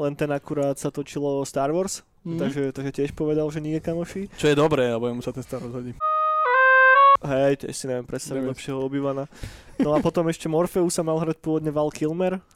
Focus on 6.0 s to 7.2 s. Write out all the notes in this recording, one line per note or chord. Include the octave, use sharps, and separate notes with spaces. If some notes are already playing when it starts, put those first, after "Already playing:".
Already playing: D#5
B4
C5
C#5